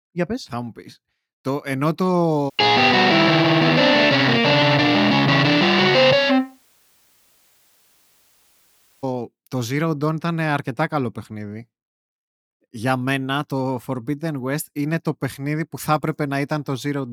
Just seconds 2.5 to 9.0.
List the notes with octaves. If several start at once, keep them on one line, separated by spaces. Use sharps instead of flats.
A#2 G#4
B3 G4
G3 F#4
D#3 E4
D#3
D#3
B3
C4 D4
A3
C3 C#4
A#3
C#3 D4
C#3
B2 D4
G#3
C#3 C#4
E3 C#4
E3 D4
G3 F4
C#3 F#4
B3 C5
C4 C#5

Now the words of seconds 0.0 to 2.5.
Για πες. Θα μου πεις. Το, ενώ το,